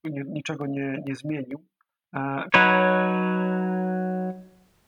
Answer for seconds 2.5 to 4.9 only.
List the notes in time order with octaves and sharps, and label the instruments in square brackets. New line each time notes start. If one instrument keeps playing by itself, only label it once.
[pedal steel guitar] F#3 D#4 B4 C#5